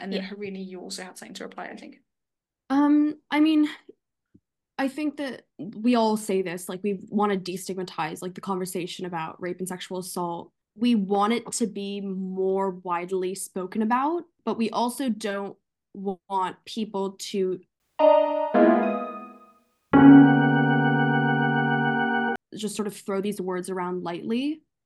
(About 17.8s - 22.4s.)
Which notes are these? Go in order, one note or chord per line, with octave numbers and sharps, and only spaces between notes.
D4 D#5 A#5
G#3 A#3 B3 E4 F4
D#6
D3 A#3 B3 C#4 G4 F#5